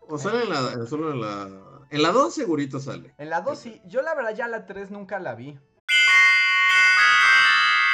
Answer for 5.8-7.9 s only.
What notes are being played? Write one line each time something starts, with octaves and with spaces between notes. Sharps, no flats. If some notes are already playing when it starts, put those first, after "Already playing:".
F#6 C7 D7 E7 F#7 G7
C#6 A#6 C7
F#6 C7 C#7 E7 G7
D#6 F6 G#6 B6 C#7 E7
D6 E6 G6 C7
A6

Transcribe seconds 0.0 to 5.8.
O sale en la, en- solo en la... En la 2 segurito sale. En la 2 sí. Yo la verdad ya la 3 nunca la vi.